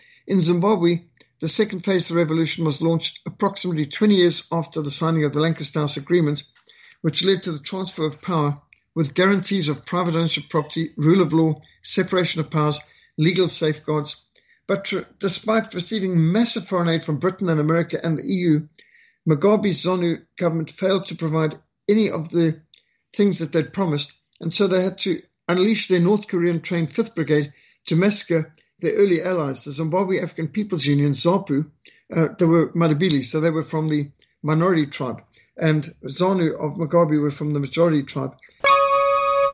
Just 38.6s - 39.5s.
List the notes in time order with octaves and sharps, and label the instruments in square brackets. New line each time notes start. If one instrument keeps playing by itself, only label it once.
[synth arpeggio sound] C#5 C#6 D#6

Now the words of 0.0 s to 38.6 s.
In Zimbabwe, the second phase of the revolution was launched approximately 20 years after the signing of the Lancaster House Agreement, which led to the transfer of power with guarantees of private ownership property, rule of law, separation of powers, legal safeguards, but despite receiving massive foreign aid from Britain and America and the EU, Mugabe's ZANU government failed to provide any of the things that they'd promised, and so they had to unleash their North Korean trained 5th Brigade to massacre their early allies, the Zimbabwe African People's Union, ZAPU. Uh, they were Matabele, so they were from the minority tribe, and ZANU of Mugabe were from the majority tribe.